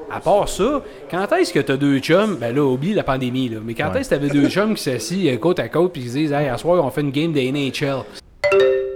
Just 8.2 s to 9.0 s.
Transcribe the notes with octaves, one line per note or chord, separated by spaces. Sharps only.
D5
G4
C5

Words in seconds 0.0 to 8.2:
à part ça, quand est-ce que t'as deux chums, ben là, oublie la pandémie, là. Mais quand est-ce que t'avais deux chums qui s'assient euh, côte à côte puis qui se disent, hey, à soir, on fait une game de NHL.